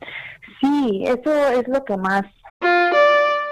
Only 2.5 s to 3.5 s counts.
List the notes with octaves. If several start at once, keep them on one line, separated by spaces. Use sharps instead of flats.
F4
D5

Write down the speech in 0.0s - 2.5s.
Sí, eso es lo que más